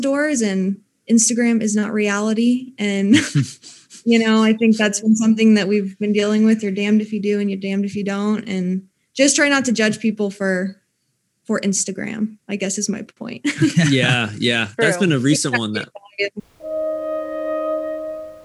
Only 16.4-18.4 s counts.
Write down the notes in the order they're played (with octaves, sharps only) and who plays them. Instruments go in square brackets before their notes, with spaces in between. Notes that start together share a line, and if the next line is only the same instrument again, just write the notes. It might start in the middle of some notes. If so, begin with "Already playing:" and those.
[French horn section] D#4 C5 C#5 D#5